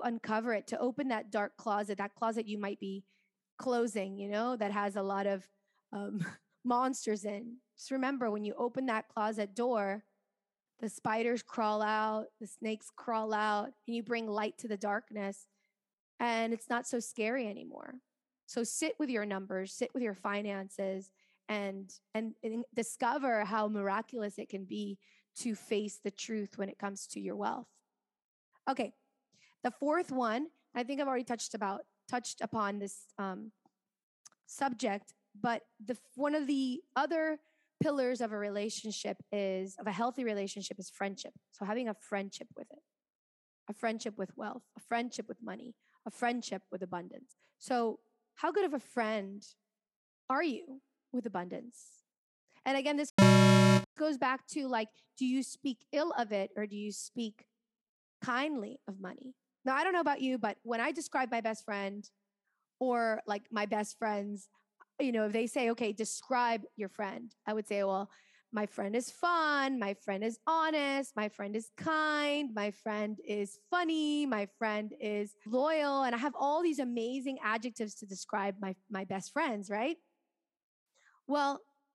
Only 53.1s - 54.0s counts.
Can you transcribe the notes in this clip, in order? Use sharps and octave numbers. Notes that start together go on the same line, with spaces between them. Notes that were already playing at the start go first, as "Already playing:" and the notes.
B2 G3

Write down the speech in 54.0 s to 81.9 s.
goes back to like, do you speak ill of it or do you speak kindly of money? Now, I don't know about you, but when I describe my best friend or like my best friends, you know, if they say, okay, describe your friend, I would say, well, my friend is fun, my friend is honest, my friend is kind, my friend is funny, my friend is loyal, and I have all these amazing adjectives to describe my my best friends, right? Well,